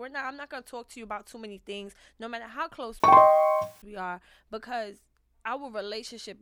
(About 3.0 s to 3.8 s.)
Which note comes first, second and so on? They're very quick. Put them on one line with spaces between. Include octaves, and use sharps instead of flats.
C#6 G5 C6 D#5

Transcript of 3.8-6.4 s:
we are, because our relationship